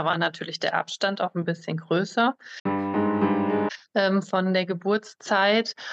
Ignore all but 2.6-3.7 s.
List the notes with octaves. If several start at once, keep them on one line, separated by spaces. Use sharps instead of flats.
G2 G3
G#2 G#3
G2 G3
G#3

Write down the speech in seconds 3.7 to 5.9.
ähm, von der Geburtszeit.